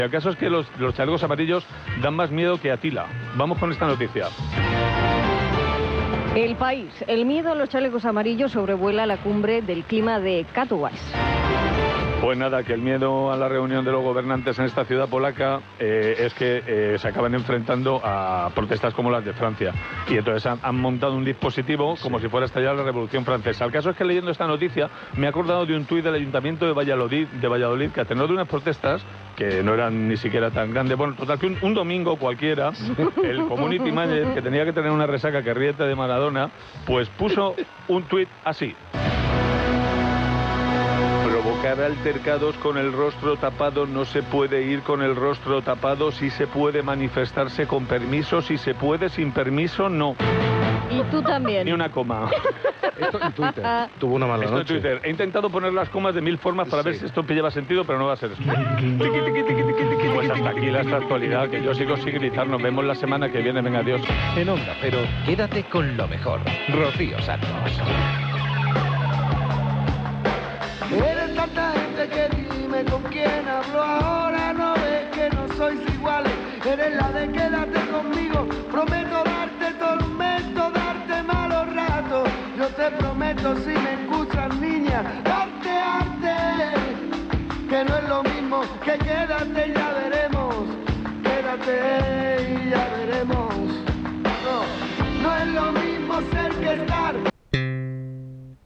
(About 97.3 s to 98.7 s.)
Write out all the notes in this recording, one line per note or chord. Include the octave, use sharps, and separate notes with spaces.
C3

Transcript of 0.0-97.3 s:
El caso es que los, los chalecos amarillos dan más miedo que Atila. Vamos con esta noticia. El país. El miedo a los chalecos amarillos sobrevuela la cumbre del clima de Katowice. Pues nada, que el miedo a la reunión de los gobernantes en esta ciudad polaca eh, es que eh, se acaban enfrentando a protestas como las de Francia. Y entonces han, han montado un dispositivo como si fuera a estallar la Revolución Francesa. El caso es que leyendo esta noticia me he acordado de un tuit del Ayuntamiento de Valladolid, de Valladolid que a tenor de unas protestas que no eran ni siquiera tan grandes. Bueno, total que un, un domingo cualquiera, el community manager que tenía que tener una resaca que riete de Maradona, pues puso un tuit así. Provocar altercados con el rostro tapado no se puede ir con el rostro tapado, si se puede manifestarse con permiso, si se puede sin permiso, no. Y tú también. Ni una coma. Esto en Twitter. Tuvo una mala Esto en noche. Twitter. He intentado poner las comas de mil formas para ver si esto lleva sentido, pero no va a ser eso. Pues hasta aquí la actualidad, que yo sigo sin gritar. Nos vemos la semana que viene. Venga, adiós. En Onda Cero, quédate con lo mejor. Rocío Santos. Tanta gente que dime con quién hablo. Ahora, no ves que no sois iguales, eres la de quédate conmigo, prometo darte tormento, darte malos ratos, yo te prometo si me escuchas niña, darte arte, que no es lo mismo que quédate y ya veremos, quédate y ya veremos. No, no es lo mismo ser que estar,